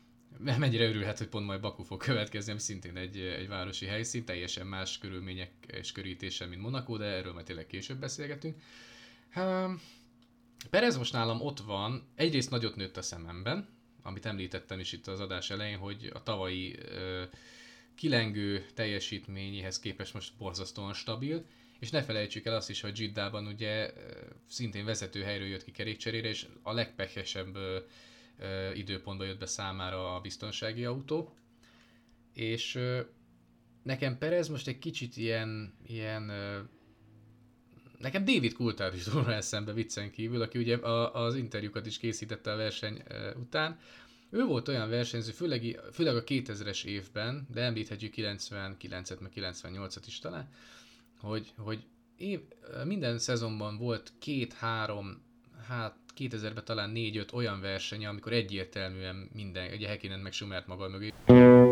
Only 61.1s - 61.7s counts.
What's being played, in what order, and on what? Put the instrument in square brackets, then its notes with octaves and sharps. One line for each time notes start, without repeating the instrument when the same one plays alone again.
[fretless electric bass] B2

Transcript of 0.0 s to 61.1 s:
Mennyire örülhet, hogy pont majd Baku fog következni, ami szintén egy, egy városi helyszín, teljesen más körülmények és körítése, mint Monaco, de erről majd tényleg később beszélgetünk. Perez most nálam ott van, egyrészt nagyot nőtt a szememben, amit említettem is itt az adás elején, hogy a tavalyi ö, kilengő teljesítményéhez képest most borzasztóan stabil, és ne felejtsük el azt is, hogy Jiddában ugye szintén vezető helyről jött ki kerékcserére, és a legpehesebb időpontban jött be számára a biztonsági autó. És nekem Perez most egy kicsit ilyen, ilyen nekem David Coulthard is róla eszembe viccen kívül, aki ugye az interjúkat is készítette a verseny után. Ő volt olyan versenyző, főleg, főleg a 2000-es évben, de említhetjük 99-et, meg 98-at is talán, hogy, hogy év, minden szezonban volt két-három, hát 2000-ben talán 4-5 olyan versenye, amikor egyértelműen minden, ugye Hekinen meg Schumert maga mögé